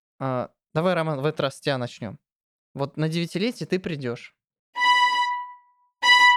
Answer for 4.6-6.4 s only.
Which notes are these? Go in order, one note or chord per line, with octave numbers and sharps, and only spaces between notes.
B5
B5